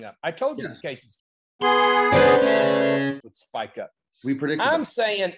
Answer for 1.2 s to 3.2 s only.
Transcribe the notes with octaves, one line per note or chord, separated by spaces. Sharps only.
B3 G#4 C6
C#3 D4 B4 C5 D5
A3 C#4 G#4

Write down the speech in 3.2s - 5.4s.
would spike up. We predicted. I'm that. saying